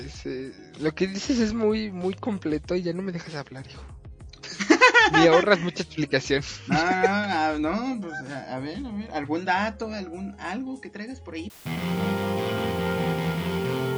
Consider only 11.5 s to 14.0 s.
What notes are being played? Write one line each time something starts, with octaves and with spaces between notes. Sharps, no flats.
E2
F2 F3 C4 G4 A#4
G2
G2
A2
F2
F2
E2
E2
F2 A3 C4 G4 A#4
C3